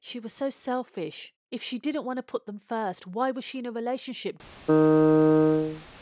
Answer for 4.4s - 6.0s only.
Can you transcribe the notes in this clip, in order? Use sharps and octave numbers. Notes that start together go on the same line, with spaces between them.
D#3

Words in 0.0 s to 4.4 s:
She was so selfish. If she didn't want to put them first, why was she in a relationship?